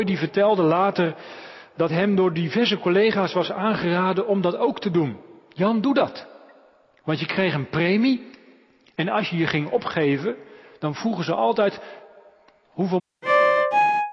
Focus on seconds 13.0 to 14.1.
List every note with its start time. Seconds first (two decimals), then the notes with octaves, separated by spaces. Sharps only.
13.24 C5 D5
13.72 G#5